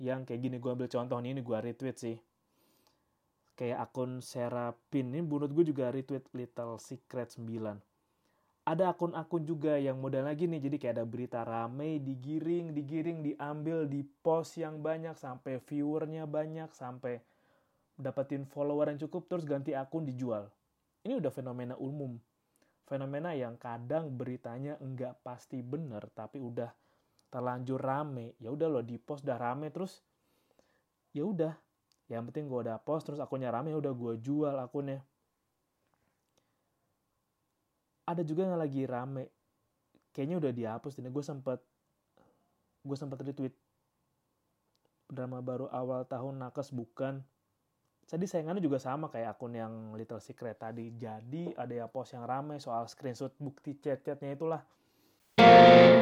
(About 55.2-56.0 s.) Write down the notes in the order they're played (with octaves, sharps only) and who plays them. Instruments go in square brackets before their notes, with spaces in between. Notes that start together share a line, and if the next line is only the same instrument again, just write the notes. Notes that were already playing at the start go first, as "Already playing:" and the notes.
[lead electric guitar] B2 A3 [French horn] F3 [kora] A#3